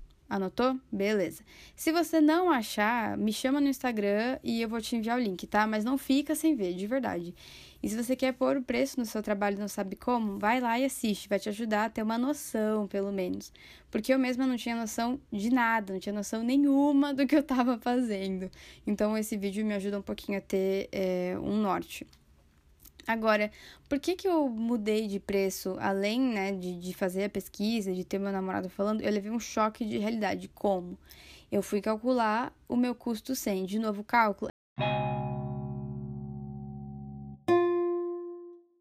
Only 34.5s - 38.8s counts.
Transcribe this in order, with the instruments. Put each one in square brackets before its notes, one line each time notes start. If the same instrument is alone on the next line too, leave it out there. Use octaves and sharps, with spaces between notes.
[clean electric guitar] C#2 B2 D#5 G#5
[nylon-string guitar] F4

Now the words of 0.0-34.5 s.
Anotou? Beleza. Se você não achar, me chama no Instagram e eu vou te enviar o link, tá? Mas não fica sem ver, de verdade. E se você quer pôr o preço no seu trabalho e não sabe como, vai lá e assiste, vai te ajudar a ter uma noção, pelo menos. Porque eu mesma não tinha noção de nada, não tinha noção nenhuma do que eu estava fazendo. Então esse vídeo me ajuda um pouquinho a ter é, um norte. Agora, por que, que eu mudei de preço, além né, de, de fazer a pesquisa, de ter meu namorado falando, eu levei um choque de realidade. Como? Eu fui calcular o meu custo sem. De novo cálculo?